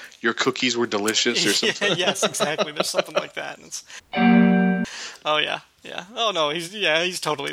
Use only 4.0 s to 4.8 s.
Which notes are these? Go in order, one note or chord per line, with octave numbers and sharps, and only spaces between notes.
F#3 A#3 G4 D5 F#5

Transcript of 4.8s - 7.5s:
oh yeah, yeah. Oh no, he's yeah, he's totally.